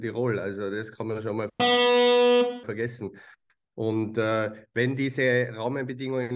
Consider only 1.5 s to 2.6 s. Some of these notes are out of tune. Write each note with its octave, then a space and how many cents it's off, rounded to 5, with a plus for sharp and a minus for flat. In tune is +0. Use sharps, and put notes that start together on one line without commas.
B3 -20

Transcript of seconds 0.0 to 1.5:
Tirol. Also das kann man schon mal